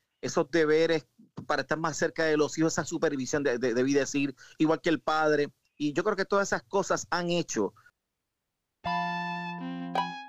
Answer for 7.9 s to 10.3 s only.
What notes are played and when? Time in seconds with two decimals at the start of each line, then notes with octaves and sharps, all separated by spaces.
8.86 F3 F5 A5 B5
9.61 C4
9.95 G5 G#5 B5